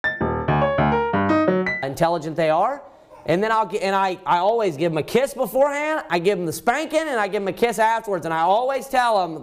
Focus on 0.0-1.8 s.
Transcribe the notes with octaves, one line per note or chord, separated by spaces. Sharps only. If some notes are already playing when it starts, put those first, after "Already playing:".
A6
D#1
D2
C#5
D2
A#4
G2
D#4
F#3
B6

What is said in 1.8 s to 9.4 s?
intelligent they are. And then I'll get, and I, I always give them a kiss beforehand, I give them the spanking, and I give them a kiss afterwards, and I always tell them